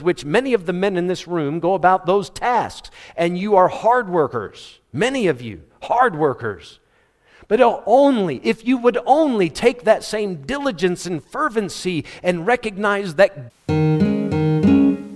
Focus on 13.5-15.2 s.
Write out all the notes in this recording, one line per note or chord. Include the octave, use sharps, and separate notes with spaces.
D#3
G#3
C#4
D#3
G#3 C#4